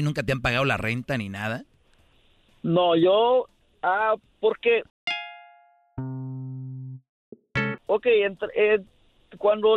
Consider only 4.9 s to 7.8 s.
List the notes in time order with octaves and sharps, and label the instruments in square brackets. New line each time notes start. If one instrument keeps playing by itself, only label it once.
[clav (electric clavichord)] F5 G#5
[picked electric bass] C3
[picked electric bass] C3 G#3 [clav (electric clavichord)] C#4 A4